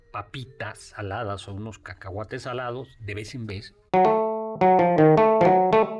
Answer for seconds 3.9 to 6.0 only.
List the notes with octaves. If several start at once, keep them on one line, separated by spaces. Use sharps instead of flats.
F#3
A3
F#3
F3
D#3
A3
F3
F#3
A3